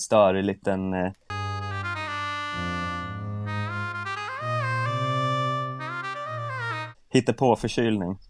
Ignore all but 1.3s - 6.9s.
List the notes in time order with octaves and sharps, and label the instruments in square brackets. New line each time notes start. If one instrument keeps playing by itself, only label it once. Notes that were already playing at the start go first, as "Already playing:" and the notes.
Already playing: [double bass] G2 [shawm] G#4
[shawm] G#4
G4
F4
D#4
D4
[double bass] F2
G#2
[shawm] D#4
F4
F4
G4
G#4
C5
[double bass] A#2 [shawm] D#5
[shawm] C5
[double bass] C3 [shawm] D5
[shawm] D#4
F4
G4
D5
[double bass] A#2 [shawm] D#5
[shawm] D5
C5
A#4
D#4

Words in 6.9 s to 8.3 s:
hittepå-förkylning.